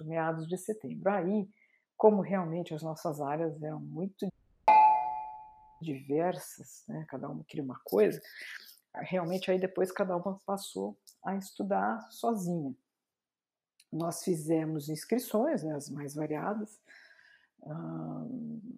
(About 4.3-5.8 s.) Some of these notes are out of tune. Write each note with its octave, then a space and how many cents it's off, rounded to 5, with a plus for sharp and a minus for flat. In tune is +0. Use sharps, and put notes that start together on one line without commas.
F#5 -20 A5 -35